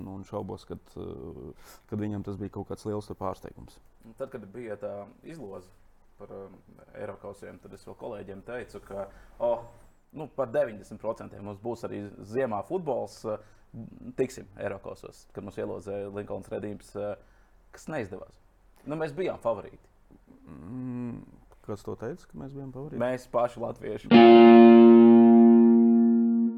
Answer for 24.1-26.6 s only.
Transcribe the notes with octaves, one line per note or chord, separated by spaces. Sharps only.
A#3 F4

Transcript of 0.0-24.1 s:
Nu, un šaubos, kad, uh, kad viņiem tas bija kaut kāds liels pārsteigums. Tad, kad bija tā izloze par um, Eiropausiem, tad es vēl kolēģiem teicu, ka oh, nu, par 90% mums būs arī ziemā futbols. Uh, tiksim Eiropasos, kad mums ielozēja Linkolns Redības, eh, kas neizdevās. Nu, mēs bijām favorīti. Mm. Kas to teica, ka mēs bijām favorīti? Mēs paši latvieši.